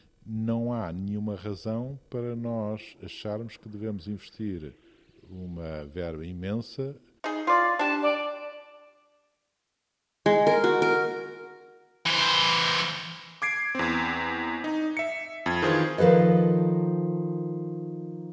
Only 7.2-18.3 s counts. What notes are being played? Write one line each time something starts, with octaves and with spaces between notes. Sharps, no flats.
D#4 G#4
F4 D5
D4 G4 A5
D5
G#3
A#4
F#4
A#4
E3 C5
D6 G#6 C7 D7
E2 C4
D#4
E5 C#7
F2 G#6
D#3 E3 F4 G#4 C5
D#3 F3 A4 B4 D#5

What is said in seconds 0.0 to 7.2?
Não há nenhuma razão para nós acharmos que devemos investir uma verba imensa